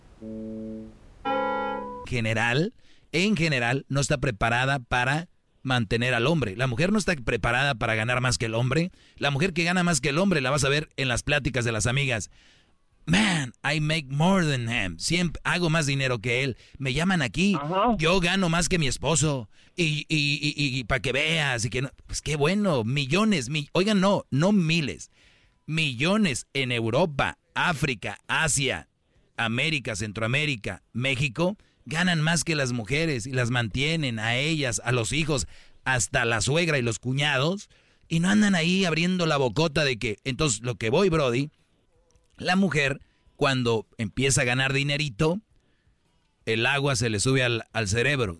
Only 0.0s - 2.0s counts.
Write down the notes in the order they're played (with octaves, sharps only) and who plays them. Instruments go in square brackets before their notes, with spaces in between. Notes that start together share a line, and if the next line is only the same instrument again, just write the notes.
[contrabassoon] A2
[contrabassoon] C#2 [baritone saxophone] C#4 [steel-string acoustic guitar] A4 C5 [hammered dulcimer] B4